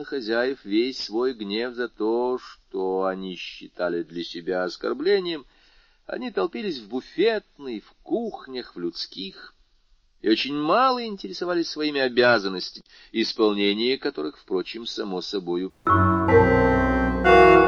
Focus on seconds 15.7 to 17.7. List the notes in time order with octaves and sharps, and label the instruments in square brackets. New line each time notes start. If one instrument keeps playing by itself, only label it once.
[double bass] F#2 [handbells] E4 [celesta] C#6 E6
[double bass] B1 F#2 [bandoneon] C4 [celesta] A#4 A5 [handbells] C5 B6
[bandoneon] E3 F#4 F5 [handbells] A#4 F#6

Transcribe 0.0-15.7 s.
хозяев весь свой гнев за то, что они считали для себя оскорблением, они толпились в буфетной, в кухнях, в людских, и очень мало интересовались своими обязанностями, исполнение которых, впрочем, само собою